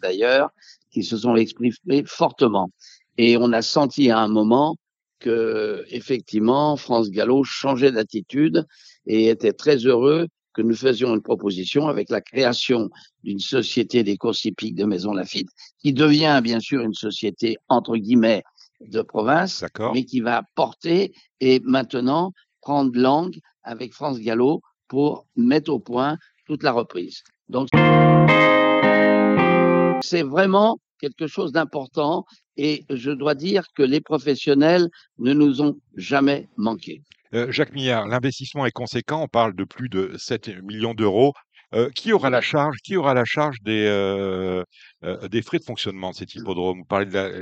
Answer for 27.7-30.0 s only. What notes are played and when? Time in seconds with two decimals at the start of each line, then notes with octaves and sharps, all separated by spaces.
27.74 D#3 A#3 F4 C5
28.28 C4 D#4 G#4 C5 D#5
28.83 G#3 C4 D#4
29.37 F3 C4 G4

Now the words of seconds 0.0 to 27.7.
d'ailleurs, qui se sont exprimés fortement. Et on a senti à un moment que, effectivement, France Gallo changeait d'attitude et était très heureux que nous faisions une proposition avec la création d'une société des courses hippiques de Maison Lafitte, qui devient bien sûr une société entre guillemets de province, mais qui va porter et maintenant prendre langue avec France Gallo pour mettre au point toute la reprise. Donc